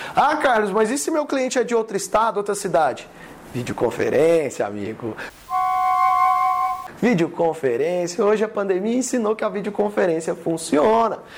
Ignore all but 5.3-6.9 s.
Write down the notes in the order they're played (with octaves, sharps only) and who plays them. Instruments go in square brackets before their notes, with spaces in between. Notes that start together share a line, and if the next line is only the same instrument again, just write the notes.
[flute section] F#5 C6 C#6